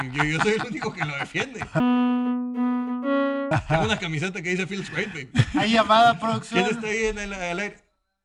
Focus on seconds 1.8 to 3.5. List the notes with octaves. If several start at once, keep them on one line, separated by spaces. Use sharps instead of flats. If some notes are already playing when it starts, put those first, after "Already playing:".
Already playing: B3
B3
C#4